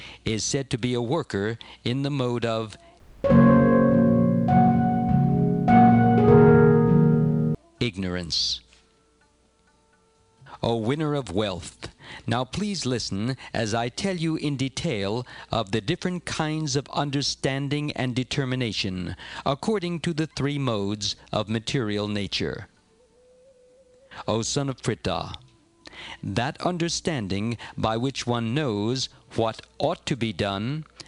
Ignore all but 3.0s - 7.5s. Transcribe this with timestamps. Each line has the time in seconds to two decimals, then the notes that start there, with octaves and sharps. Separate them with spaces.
3.24 C#5
3.30 C#3 F#3 A#3 C5
3.89 A#2 F3 A#3
4.48 C#3 F#3 A#3 F#5
5.09 C#3 F3 G#3
5.68 A#2 F#3 A#3 F#5
6.18 G#4
6.27 C3 D#3 A#3 A#4
6.87 D#3 F#3 A#3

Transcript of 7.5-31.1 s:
ignorance. O winner of wealth, now please listen as I tell you in detail of the different kinds of understanding and determination according to the three modes of material nature. O son of Pritha, that understanding by which one knows what ought to be done